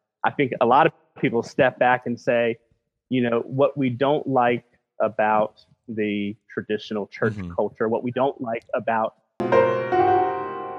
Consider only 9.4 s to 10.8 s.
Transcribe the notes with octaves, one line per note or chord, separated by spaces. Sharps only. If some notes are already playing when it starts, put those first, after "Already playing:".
Already playing: B2 G#3 C4 F4
A#4 C5
F#4
G4
F#4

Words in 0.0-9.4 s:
I think a lot of people step back and say, you know, what we don't like about the traditional church Mhm. culture, what we don't like about